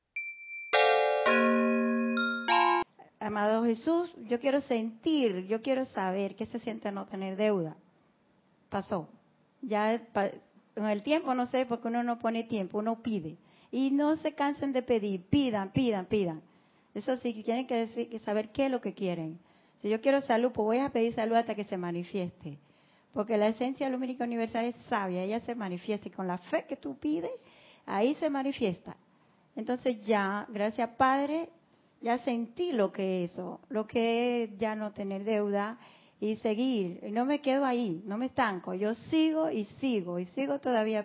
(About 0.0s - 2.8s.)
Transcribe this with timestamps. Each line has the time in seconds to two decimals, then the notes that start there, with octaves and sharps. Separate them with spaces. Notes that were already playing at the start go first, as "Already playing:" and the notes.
0.16 D7
0.73 A4 C5 D5 F5 F#5 G#5
1.26 A#3 G4 C5 G#6 D#7
2.17 F6
2.48 F4 F5 G#5 A5 B5 C6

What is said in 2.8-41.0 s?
amado Jesús, yo quiero sentir, yo quiero saber qué se siente no tener deuda. Pasó. Ya en el tiempo, no sé, porque uno no pone tiempo, uno pide. Y no se cansen de pedir, pidan, pidan, pidan. Eso sí, tienen que, decir, saber qué es lo que quieren. Si yo quiero salud, pues voy a pedir salud hasta que se manifieste. Porque la esencia lumínica universal es sabia, ella se manifiesta y con la fe que tú pides, ahí se manifiesta. Entonces ya, gracias Padre, ya sentí lo que es eso, lo que es ya no tener deuda y seguir. Y no me quedo ahí, no me estanco, yo sigo y sigo y sigo todavía